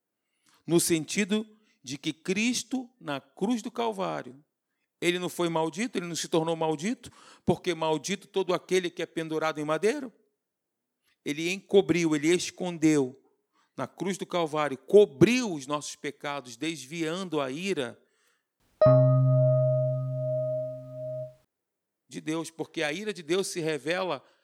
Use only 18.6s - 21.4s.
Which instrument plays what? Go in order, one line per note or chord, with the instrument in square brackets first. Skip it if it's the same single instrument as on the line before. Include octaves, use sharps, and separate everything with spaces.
[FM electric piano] C3 D#5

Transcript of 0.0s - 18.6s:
No sentido de que Cristo, na cruz do Calvário, ele não foi maldito, ele não se tornou maldito, porque maldito todo aquele que é pendurado em madeiro. Ele encobriu, ele escondeu na cruz do Calvário, cobriu os nossos pecados, desviando a ira